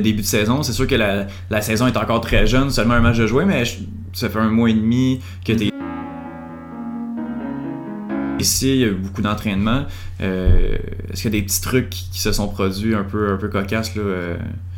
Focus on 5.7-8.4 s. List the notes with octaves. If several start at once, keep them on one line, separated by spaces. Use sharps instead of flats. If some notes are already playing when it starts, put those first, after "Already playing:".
Already playing: C#4
E2
E2
E2
E2
A#3
A#3
C#2 B3 D#4
C#3
E3
G#3
C#2 C#4 E4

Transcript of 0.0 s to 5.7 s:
début de saison? C'est sûr que la, la saison est encore très jeune, seulement un match de jouer, mais je- ça fait un mois et demi que tu es Mhm.